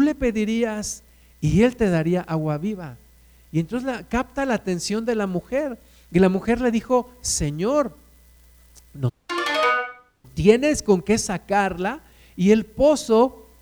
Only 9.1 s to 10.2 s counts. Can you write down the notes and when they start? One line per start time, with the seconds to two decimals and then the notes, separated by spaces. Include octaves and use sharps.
9.30 F4
9.38 D5
9.46 D4
9.54 D#5
9.63 B3